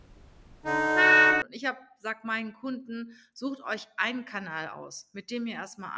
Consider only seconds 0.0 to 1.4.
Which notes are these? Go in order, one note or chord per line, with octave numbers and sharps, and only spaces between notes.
D3 D#4
F#4